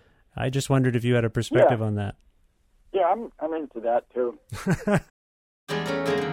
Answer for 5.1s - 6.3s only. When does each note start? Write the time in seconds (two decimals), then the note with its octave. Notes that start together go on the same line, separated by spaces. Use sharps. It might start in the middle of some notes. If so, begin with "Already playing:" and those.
5.68 E2 G3 G#3 D4 G4
5.86 A3 C#4 A4 A#4
6.06 F2 D3 G#3 A#3 D#4 A#5
6.17 D3 D#3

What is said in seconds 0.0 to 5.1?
I just wondered if you had a perspective Yeah. on that. Yeah, I'm I'm into that too.